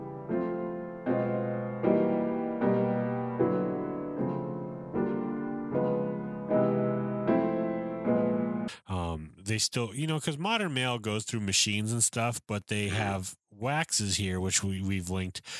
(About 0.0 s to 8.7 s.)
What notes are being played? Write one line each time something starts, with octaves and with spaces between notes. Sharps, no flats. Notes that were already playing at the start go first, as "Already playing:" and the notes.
Already playing: C#3 E3 G3 E4
F3 A3 C4 F4
B2 G#3 C4 F4
E3 G3 A#3 D#4 F#4
B2 G3 A#3
D3 F#3 B3 E4
C#3 F3 A3 C4
D3 G3 A#3 D4 F4
C#3 F3 G#3 B3
C3 E3 G#3 B3 D#4
F3 A3 C4 E4
A#2 F3 G#3 B3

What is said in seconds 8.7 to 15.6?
um they still you know because modern mail goes through machines and stuff but they Mhm. have waxes here which we, we've linked